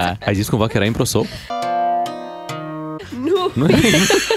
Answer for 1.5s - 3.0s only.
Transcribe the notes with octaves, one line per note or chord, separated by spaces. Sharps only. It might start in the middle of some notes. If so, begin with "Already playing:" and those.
Already playing: B3 D5 F5
F3
D#4
D#3